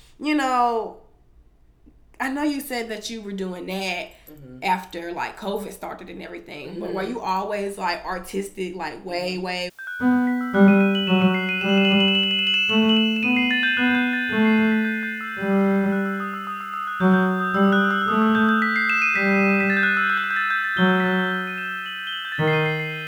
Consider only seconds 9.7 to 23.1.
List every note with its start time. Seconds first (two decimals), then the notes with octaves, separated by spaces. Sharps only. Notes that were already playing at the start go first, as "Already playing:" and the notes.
9.79 G6
9.87 F#6
10.00 B3 F#6
10.14 G6
10.27 B6
10.41 E6
10.54 G3 F#6
10.68 D#7
10.81 D#7
10.95 F#7
11.07 F#3 E7
11.22 D#7
11.34 C7
11.49 D#7
11.61 G3 E7
11.69 F#7
11.78 E7
11.85 F#7
11.92 E7
12.00 F#7
12.08 E7
12.15 F#7
12.23 E7
12.31 F#7
12.39 E7
12.47 F#7
12.54 E7
12.69 A3 F#7
12.89 F#7
12.97 E7
13.16 E7
13.23 B3 D#7
13.37 C7
13.51 A6
13.63 G6
13.77 B3 F#6
13.95 G6
14.13 A6
14.31 A3
14.45 C7
14.53 D#7
14.58 C7
14.71 B6
14.85 G6
15.03 G6
15.21 E6
15.39 G3
15.92 F#6
16.06 E6
16.20 D#6
16.34 E6
16.47 D#6
16.61 E6
16.74 E6
16.87 F#6
17.00 F#3 G6
17.14 G6
17.40 D#6
17.54 G3 E6
17.72 F#6
17.91 E6
18.02 E6
18.08 A3 D#6
18.22 E6
18.35 G6
18.49 G6
18.62 B6
18.76 C7
18.90 E7
19.02 D#7
19.16 G3 B6
19.60 B6
19.70 A6
19.77 G6
19.83 F#6
19.97 E6
20.10 E6
20.17 G6
20.24 F#6
20.31 G6
20.36 A6
20.50 G6
20.64 A6
20.77 F#3 G7
21.00 B6
21.04 A6
21.32 G6
21.47 D#7
21.58 E7
21.86 F#7
22.07 G7
22.13 F#7
22.25 G6
22.32 A6
22.39 D#3 B6
22.48 C7
22.53 D#7
22.66 C7
22.80 C7